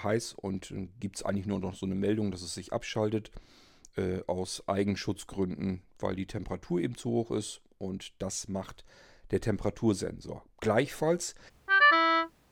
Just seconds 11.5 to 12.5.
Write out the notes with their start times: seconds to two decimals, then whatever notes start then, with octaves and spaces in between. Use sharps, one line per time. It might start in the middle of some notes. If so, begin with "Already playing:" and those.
11.69 G4
11.80 D5
11.92 E4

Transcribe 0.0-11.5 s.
heiß und gibt es eigentlich nur noch so eine Meldung, dass es sich abschaltet äh, aus Eigenschutzgründen, weil die Temperatur eben zu hoch ist und das macht der Temperatursensor. Gleichfalls